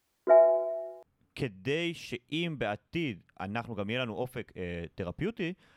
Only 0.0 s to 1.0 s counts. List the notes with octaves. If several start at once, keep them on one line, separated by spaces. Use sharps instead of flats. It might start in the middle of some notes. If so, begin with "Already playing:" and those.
F#4 B4 E5 G#5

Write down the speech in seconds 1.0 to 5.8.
כדי שאם בעתיד אנחנו גם יהיה לנו אופק אה, תרפיוטי,